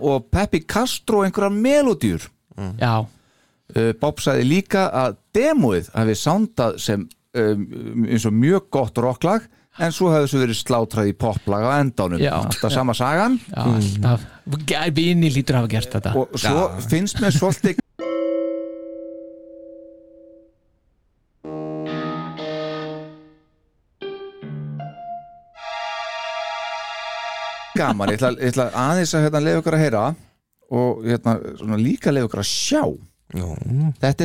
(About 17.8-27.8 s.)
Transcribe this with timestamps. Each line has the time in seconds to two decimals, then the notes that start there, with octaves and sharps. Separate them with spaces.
17.99 E4 C5 C#5
21.44 D#2
21.88 E2
22.38 D#3 D4 D#5
24.02 G4
24.43 D2
24.80 F5
25.53 E5 F5 G#5 A#5 D6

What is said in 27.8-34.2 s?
gaman. Ég ætla, ég ætla aðeins að hérna, lefa ykkur að heyra og hérna, svona, líka lefa ykkur að sjá. Nú, þetta